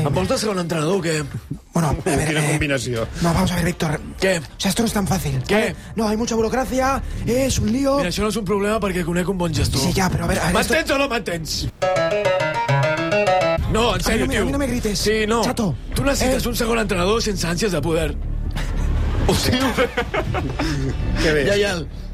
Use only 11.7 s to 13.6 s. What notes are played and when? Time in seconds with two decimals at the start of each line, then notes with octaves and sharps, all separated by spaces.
11.82 F#3
11.96 E3
12.11 G#3
12.25 F#3
12.40 D#3
12.54 A#3
12.68 C#3
12.83 D#3
12.97 E3
13.12 G#3
13.27 F#3
13.41 E3